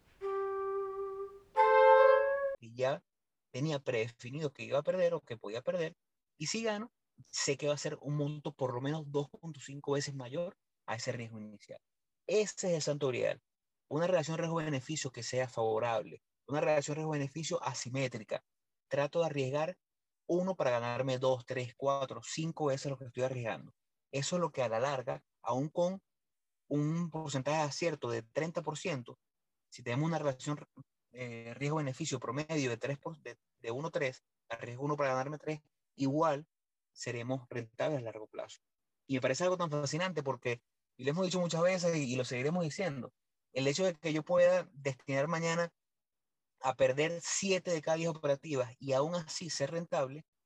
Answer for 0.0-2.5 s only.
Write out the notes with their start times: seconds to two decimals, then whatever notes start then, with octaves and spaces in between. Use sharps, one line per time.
0.22 G4
1.57 A4 C5 A5
1.97 C#5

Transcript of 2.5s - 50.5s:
que ya tenía predefinido que iba a perder o que podía perder. Y si gano, sé que va a ser un monto por lo menos 2.5 veces mayor a ese riesgo inicial. Ese es el santo grial una relación riesgo-beneficio que sea favorable, una relación riesgo-beneficio asimétrica. Trato de arriesgar uno para ganarme dos, tres, cuatro, cinco veces lo que estoy arriesgando. Eso es lo que a la larga, aún con un porcentaje de acierto de 30%, si tenemos una relación eh, riesgo-beneficio promedio de, 3 de, de 1 3, arriesgo uno para ganarme 3, igual seremos rentables a largo plazo. Y me parece algo tan fascinante porque, y lo hemos dicho muchas veces y lo seguiremos diciendo, el hecho de que yo pueda destinar mañana a perder 7 de cada 10 operativas y aún así ser rentable,